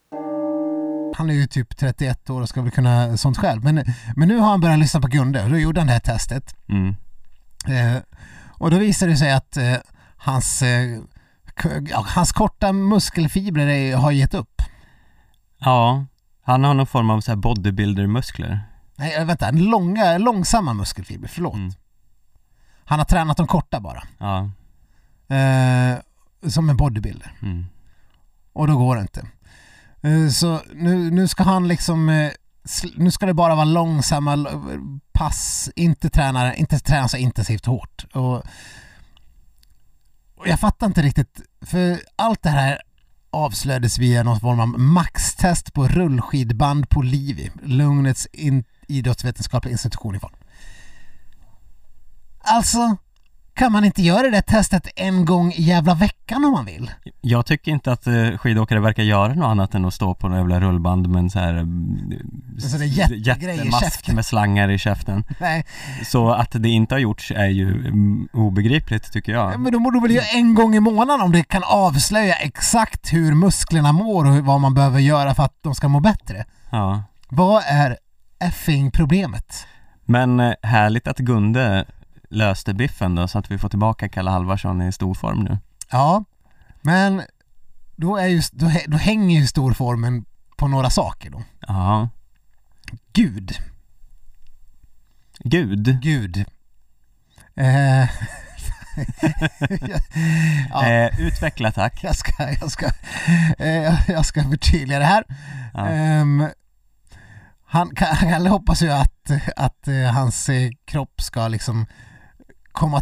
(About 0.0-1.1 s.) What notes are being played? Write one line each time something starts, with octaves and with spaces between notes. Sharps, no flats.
D#3 D4 G#4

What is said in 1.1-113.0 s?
Han är ju typ 31 år och ska väl kunna sånt själv. Men, men nu har han börjat lyssna på Gunde och då gjorde han det här testet. mm. Eh, och då visade det sig att eh, hans, eh, hans korta muskelfibrer är, har gett upp. ja. Han har någon form av så här bodybuilder-muskler. Nej, eh, vänta, långa, långsamma muskelfibrer, förlåt. Mm. Han har tränat de korta bara. Ja, Eh, som en bodybuilder. mm. Och då går det inte. Eh, Så nu, nu ska han liksom eh, nu ska det bara vara långsamma pass, inte träna, inte träna så intensivt hårt. Och, och jag fattar inte riktigt, för allt det här avslöjades via någon form av maxtest på rullskidband på Livi, Lugnets in, idrottsvetenskapliga institution i Falun. Alltså, kan man inte göra det testet en gång i jävla veckan om man vill? Jag tycker inte att eh, skidåkare verkar göra något annat än att stå på en jävla rullband med en så här sån där jättegrej i jättemask med slangar i käften. Nej, Så att det inte har gjorts är ju mm, obegripligt tycker jag. men då borde du väl göra en gång i månaden om det kan avslöja exakt hur musklerna mår och vad man behöver göra för att de ska må bättre. Ja. Vad är effing problemet? Men eh, härligt att Gunde löste biffen då så att vi får tillbaka Kalle Halvarsson i stor form nu. Ja, men då, är ju, då, då hänger ju storformen på några saker då. Ja. Gud, Gud. Gud. Eh, ja, Eh, utveckla tack. jag ska, jag ska, eh, jag ska förtydliga det här. Ja. Ehm, han, Kalle hoppas ju att, att eh, hans eh, kropp ska liksom komma